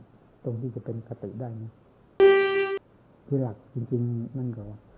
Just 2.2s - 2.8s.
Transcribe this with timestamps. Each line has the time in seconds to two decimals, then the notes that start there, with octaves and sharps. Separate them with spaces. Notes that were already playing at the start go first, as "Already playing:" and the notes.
Already playing: G4